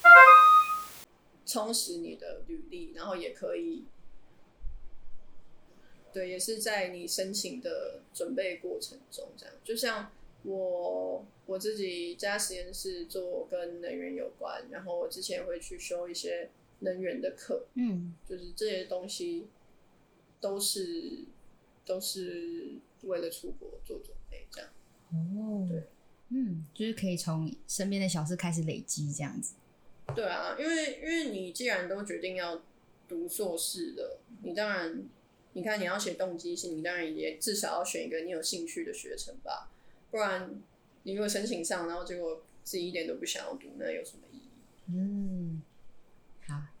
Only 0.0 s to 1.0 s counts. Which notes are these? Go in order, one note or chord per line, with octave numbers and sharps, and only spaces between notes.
F5
C5
D#6